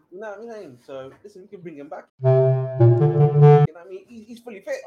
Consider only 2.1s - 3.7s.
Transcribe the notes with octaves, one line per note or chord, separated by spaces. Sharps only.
C3
A#2
D3
D3
D3